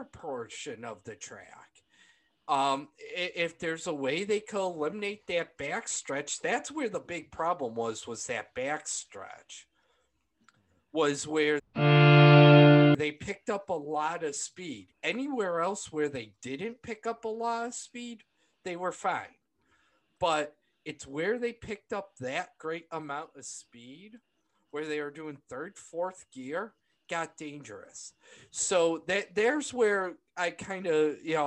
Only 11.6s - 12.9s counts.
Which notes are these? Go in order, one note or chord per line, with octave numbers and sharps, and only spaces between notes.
D3 D4 F4